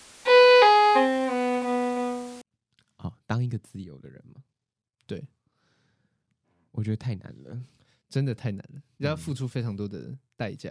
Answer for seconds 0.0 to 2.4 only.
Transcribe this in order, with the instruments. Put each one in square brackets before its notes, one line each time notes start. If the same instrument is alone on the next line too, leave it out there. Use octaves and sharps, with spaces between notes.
[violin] B4
G#4
C4
B3
B3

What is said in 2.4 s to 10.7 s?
哦，当一个自由的人嘛。对，我觉得太难了。真的太难了，要付出非常多的代价。